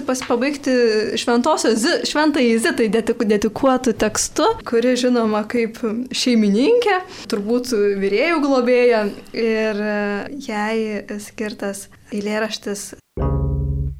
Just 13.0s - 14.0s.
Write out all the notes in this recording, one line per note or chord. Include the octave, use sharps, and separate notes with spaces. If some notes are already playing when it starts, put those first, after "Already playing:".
A1 D2 C#3